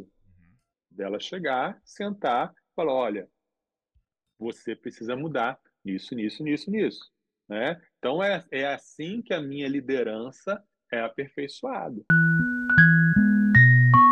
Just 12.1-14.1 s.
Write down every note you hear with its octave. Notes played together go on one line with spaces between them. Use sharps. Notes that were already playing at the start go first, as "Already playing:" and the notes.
Already playing: E3 F#6
B3
F#6
E3 G#6
G#3 B3
B2 A#6
B3 C#6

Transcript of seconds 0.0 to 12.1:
Uhum. Dela chegar, sentar, falar: olha, você precisa mudar nisso, nisso, nisso, nisso. Né? Então é, é assim que a minha liderança é aperfeiçoada.